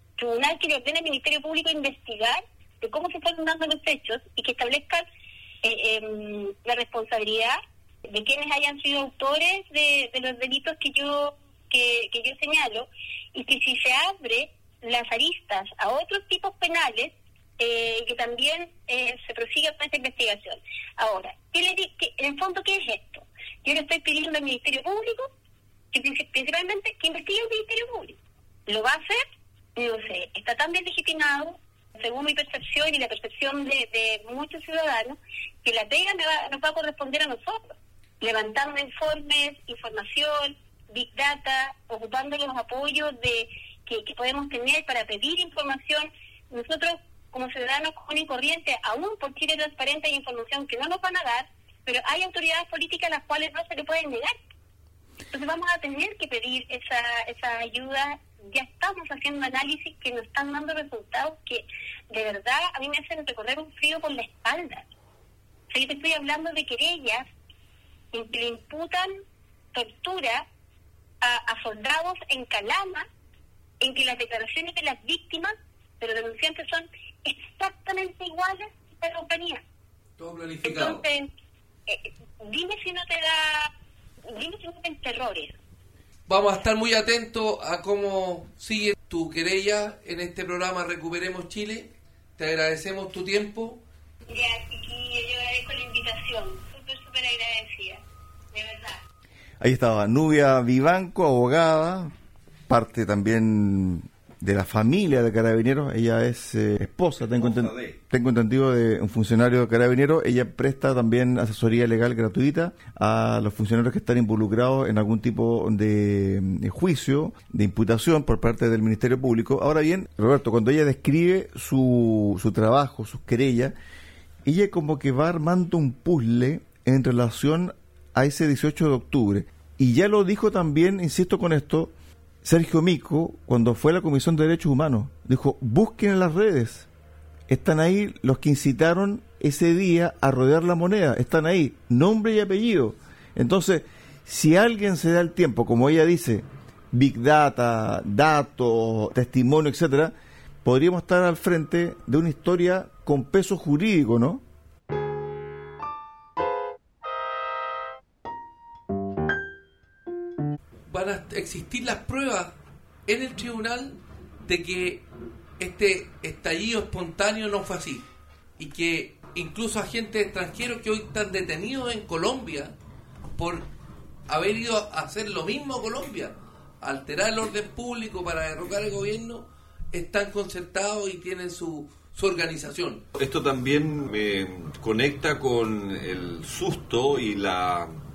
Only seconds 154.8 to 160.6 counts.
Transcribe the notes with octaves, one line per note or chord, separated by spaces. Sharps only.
D2 G#4
A5 D6
G#4 B4 C5 F5 A5 B5
A#4 C5 D#5 E5 G5 A#5
A#5
G2
D#2
G6
F4
D3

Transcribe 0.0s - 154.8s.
tribunal que le ordene al Ministerio Público investigar de cómo se están dando los hechos y que establezcan eh, eh, la responsabilidad de quienes hayan sido autores de, de los delitos que yo que, que yo señalo y que si se abre las aristas a otros tipos penales eh, que también eh, se prosiga con esta investigación. Ahora, ¿qué le qué, en el fondo, ¿qué es esto? Yo le estoy pidiendo al Ministerio Público, que principalmente, que investigue el Ministerio Público. ¿Lo va a hacer? No sé, está tan bien legitimado, según mi percepción y la percepción de, muchos ciudadanos, que la pega me va, nos va a corresponder a nosotros, levantando informes, información, big data, ocupando los apoyos de que, que, podemos tener para pedir información. Nosotros, como ciudadanos comunes y corrientes, aún por Chile Transparente hay información que no nos van a dar, pero hay autoridades políticas a las cuales no se le pueden negar. Entonces vamos a tener que pedir esa, esa ayuda. Ya estamos haciendo análisis que nos están dando resultados que de verdad a mí me hacen recorrer un frío por la espalda. O sea, yo te estoy hablando de querellas que le imputan tortura a, a soldados en Calama en que las declaraciones de las víctimas, de los denunciantes, son exactamente iguales a la compañía. Todo planificado. Entonces, eh, dime si no te da, te terrores. Vamos a estar muy atentos a cómo sigue tu querella en este programa Recuperemos Chile. Te agradecemos tu tiempo. Ya, chiquillo, yo agradezco la invitación. Súper, súper agradecida. De verdad. Ahí estaba Nubia Vivanco, abogada, parte también de la familia de Carabineros. Ella es eh, esposa, tengo, enten- de. tengo entendido, de un funcionario de Carabineros. Ella presta también asesoría legal gratuita a los funcionarios que están involucrados en algún tipo de, mm, juicio, de imputación por parte del Ministerio Público. Ahora bien, Roberto, cuando ella describe su, su trabajo, sus querellas, ella como que va armando un puzzle en relación a ese 18 de octubre. Y ya lo dijo también, insisto con esto, Sergio Mico, cuando fue a la Comisión de Derechos Humanos, dijo, busquen en las redes. Están ahí los que incitaron ese día a rodear la moneda. Están ahí, nombre y apellido. Entonces, si alguien se da el tiempo, como ella dice, Big Data, datos, testimonio, etcétera, podríamos estar al frente de una historia con peso jurídico, ¿no?